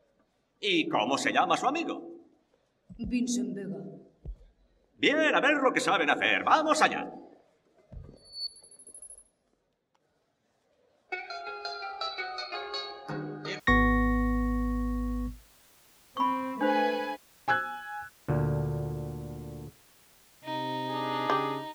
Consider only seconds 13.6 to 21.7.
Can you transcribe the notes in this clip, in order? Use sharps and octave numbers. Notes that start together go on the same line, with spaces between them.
G#1 B3 C#6 A#6
C4 B5 C#6
A3 D4 B4 C5 G#5
G#5 E6 F#6 G#6
D2 A#2 D3
C3 D#4
D4 G#4
C#3 G4